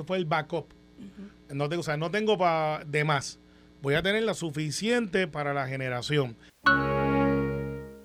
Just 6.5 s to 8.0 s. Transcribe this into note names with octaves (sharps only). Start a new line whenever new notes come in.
C#2 G#3 C#4 A#4 C#6 E6 F#6